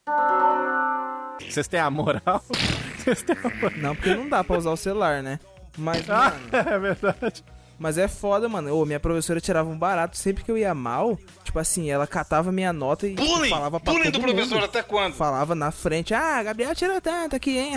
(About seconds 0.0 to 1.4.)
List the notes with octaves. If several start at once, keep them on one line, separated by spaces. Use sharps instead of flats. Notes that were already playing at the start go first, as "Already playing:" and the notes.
D4
C4
F#3
D4
C4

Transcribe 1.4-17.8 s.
Vocês têm a moral? Vocês têm a moral? Não, porque não dá pra usar o celular, né? Mas, Ah, mano. é verdade. Mas é foda, mano. Ô, minha professora tirava um barato sempre que eu ia mal. Tipo assim, ela catava minha nota e Bullying! falava pra Bullying todo do professor mundo. até quando? Falava na frente, ah, Gabriel tirou tanto aqui, hein?